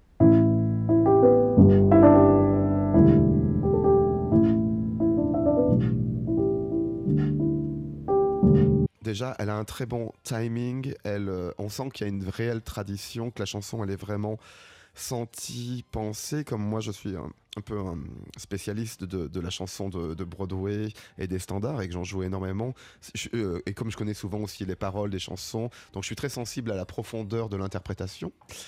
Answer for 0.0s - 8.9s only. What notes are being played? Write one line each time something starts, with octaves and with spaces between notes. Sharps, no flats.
A1 A2 E3 E4
E4
G4
B3 B4
G1 G2 G3
E4 E5
D4 D5
G4
E1 D2 D3 G3 E4
G4
A4
G4
A1 A2 E3 E4
E4
D4 D5
E4 E5
D4 D5
B3 B4
B1 A2 E3 G3
E4
G4
E4
D2 D3 G3
E4
G4
E1 D2 D3 G3